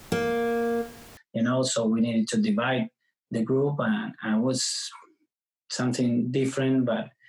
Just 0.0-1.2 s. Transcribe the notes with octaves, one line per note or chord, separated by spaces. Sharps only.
A#3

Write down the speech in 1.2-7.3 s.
You know, so we needed to divide the group, and, and it was something different, but